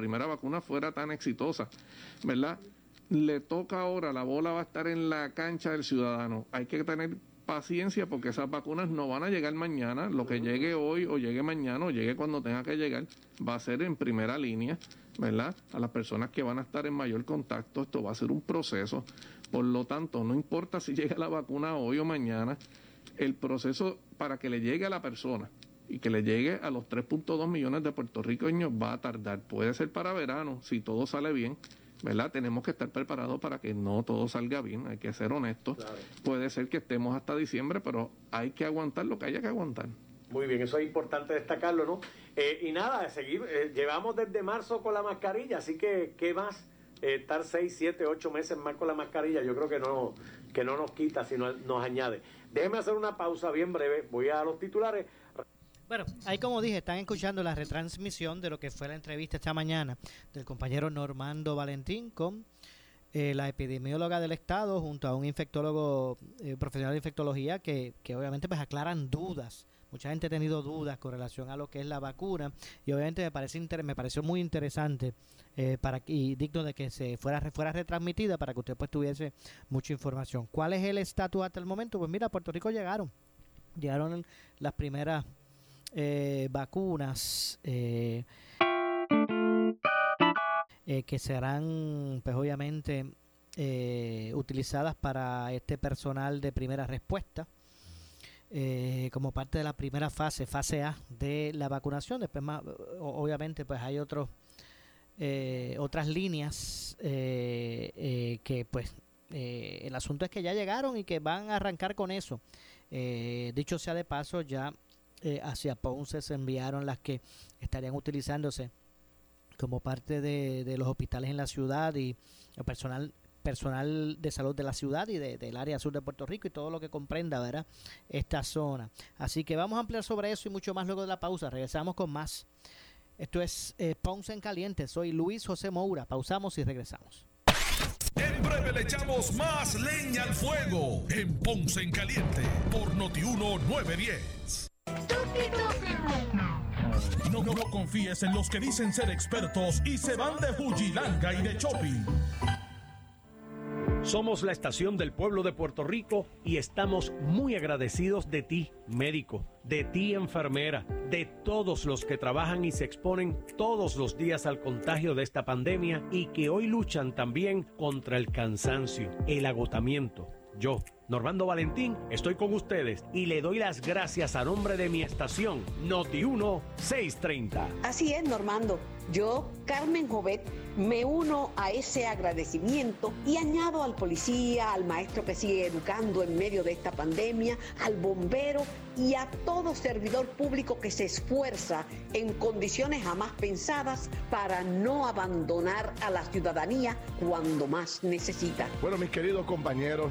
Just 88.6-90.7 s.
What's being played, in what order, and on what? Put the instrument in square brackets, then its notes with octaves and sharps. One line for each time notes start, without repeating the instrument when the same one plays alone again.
[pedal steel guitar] F4 E5 G5 C#6
A3 D4
A3 F4
D5 D#5 G5 F#6
F3 D4 E4 A5 B5
E5 G#5 C#6 D6 F#6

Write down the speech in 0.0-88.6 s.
primera vacuna fuera tan exitosa, ¿verdad? Le toca ahora, la bola va a estar en la cancha del ciudadano. Hay que tener paciencia porque esas vacunas no van a llegar mañana. Lo que llegue hoy o llegue mañana o llegue cuando tenga que llegar va a ser en primera línea. ¿verdad? A las personas que van a estar en mayor contacto, esto va a ser un proceso. Por lo tanto, no importa si llega la vacuna hoy o mañana, el proceso para que le llegue a la persona y que le llegue a los 3.2 millones de puertorriqueños va a tardar. Puede ser para verano, si todo sale bien, ¿verdad? Tenemos que estar preparados para que no todo salga bien, hay que ser honestos. Puede ser que estemos hasta diciembre, pero hay que aguantar lo que haya que aguantar. Muy bien, eso es importante destacarlo, ¿no? Eh, y nada, seguir, eh, llevamos desde marzo con la mascarilla, así que, ¿qué más? Eh, estar 6, 7, 8 meses más con la mascarilla, yo creo que no, que no nos quita, sino nos añade. Déjeme hacer una pausa bien breve, voy a los titulares. Bueno, ahí como dije, están escuchando la retransmisión de lo que fue la entrevista esta mañana del compañero Normando Valentín con la epidemióloga del Estado junto a un infectólogo profesional de infectología que, que obviamente pues aclaran dudas Mucha gente ha tenido dudas con relación a lo que es la vacuna y obviamente me parece me pareció muy interesante eh, para y digno de que se fuera fuera retransmitida para que usted pues tuviese mucha información. ¿Cuál es el estatus hasta el momento? Pues mira, a Puerto Rico llegaron llegaron las primeras eh, vacunas eh,